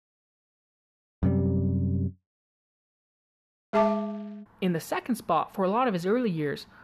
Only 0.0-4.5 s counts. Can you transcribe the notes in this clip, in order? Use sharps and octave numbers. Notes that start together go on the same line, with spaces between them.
F#2 C3 G3
G#3 G#4 E5 A5 D6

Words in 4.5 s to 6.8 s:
in the second spot for a lot of his early years